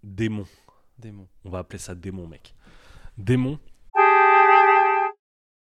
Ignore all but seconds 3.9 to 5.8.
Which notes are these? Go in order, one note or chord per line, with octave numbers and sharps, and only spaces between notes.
G4 G#4 G5 A5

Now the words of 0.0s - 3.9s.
Démon. Démon. On va appeler ça démon, mec. Démon,